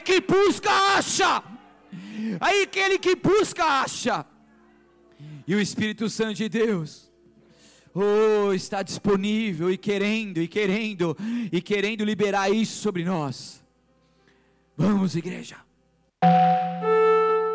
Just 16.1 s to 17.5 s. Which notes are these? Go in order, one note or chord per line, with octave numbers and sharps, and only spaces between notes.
F3 F#5
A4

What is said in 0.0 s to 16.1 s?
que busca acha. Aí aquele que busca acha. E o Espírito Santo de Deus Oh, está disponível e querendo, e querendo, e querendo liberar isso sobre nós. Vamos, igreja.